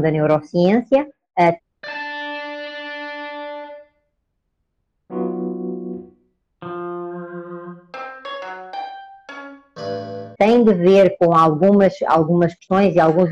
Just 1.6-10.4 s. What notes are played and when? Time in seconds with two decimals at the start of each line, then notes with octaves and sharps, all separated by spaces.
1.84 D5 A5
5.10 F#3 B3 D#4 F4 F#4
6.62 F3
7.94 C4
8.25 C#5
8.42 F#3
8.73 G5
9.29 C#4
9.77 A1 G2 D4 B4